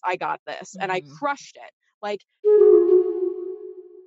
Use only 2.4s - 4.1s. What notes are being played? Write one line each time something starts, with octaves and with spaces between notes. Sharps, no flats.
G#4
F#4
F4
F#4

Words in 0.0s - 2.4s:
I got this. Mm-hmm. And I mm-hmm. crushed it. Like